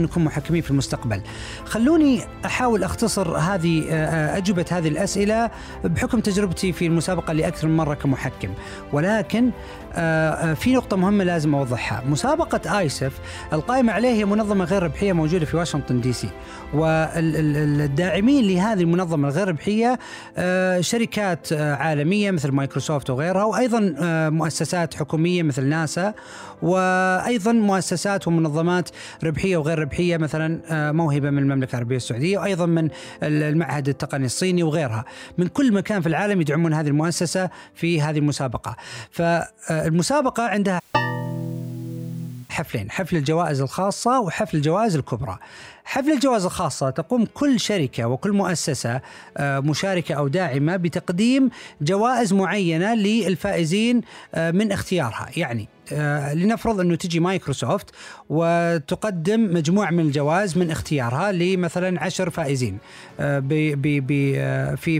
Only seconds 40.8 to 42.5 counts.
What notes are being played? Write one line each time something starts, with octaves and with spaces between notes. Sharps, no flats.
B2 E3 D5 A5 A#5